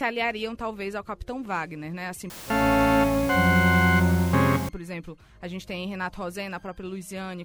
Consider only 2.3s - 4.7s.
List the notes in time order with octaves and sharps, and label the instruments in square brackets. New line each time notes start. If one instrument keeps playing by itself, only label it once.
[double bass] A1 C#4 [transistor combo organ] A3 F5
[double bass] F2 F#3 [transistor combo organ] C5 F#5
[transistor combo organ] C3 G#3 C#4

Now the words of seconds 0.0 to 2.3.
aliariam talvez ao Capitão Wagner, né? Assim,